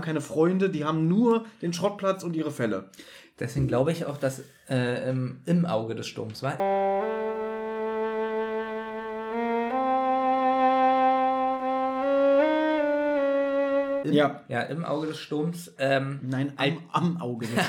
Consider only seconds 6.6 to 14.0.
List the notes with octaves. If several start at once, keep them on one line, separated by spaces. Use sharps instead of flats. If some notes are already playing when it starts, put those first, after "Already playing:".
Already playing: G3
A3
A3
A#3
C4
C4
C#4
D#4
D4
C#4